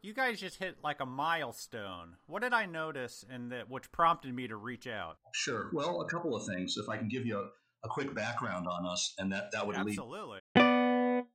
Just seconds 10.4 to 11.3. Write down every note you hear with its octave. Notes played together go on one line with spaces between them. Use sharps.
B3 D5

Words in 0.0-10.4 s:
You guys just hit like a milestone. What did I notice and that which prompted me to reach out? Sure. Well, a couple of things. If I can give you a, a quick background on us, and that, that would Absolutely.